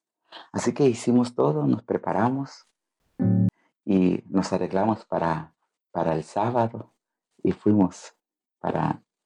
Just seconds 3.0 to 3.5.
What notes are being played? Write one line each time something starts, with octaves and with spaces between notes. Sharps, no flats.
A2 F#3 A3 C4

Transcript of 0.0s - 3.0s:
Así que hicimos todo, nos preparamos